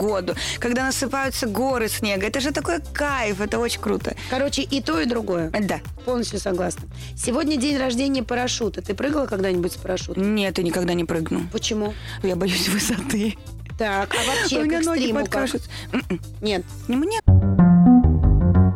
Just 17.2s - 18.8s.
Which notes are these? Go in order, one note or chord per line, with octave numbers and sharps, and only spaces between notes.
F#2
G2
F3
B3
D#2
G1
F2
F#2